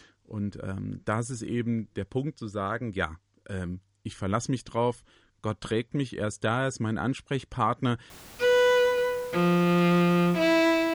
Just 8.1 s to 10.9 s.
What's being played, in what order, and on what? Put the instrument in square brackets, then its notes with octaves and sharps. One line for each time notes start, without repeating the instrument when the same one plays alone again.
[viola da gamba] B4
F3
E4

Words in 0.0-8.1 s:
und ähm, das ist eben der Punkt zu sagen, ja, ähm, ich verlasse mich drauf, Gott trägt mich, er ist da, er ist mein Ansprechpartner.